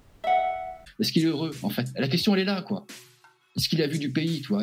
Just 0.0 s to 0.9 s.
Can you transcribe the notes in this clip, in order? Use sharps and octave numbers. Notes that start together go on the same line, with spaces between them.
E5 F#5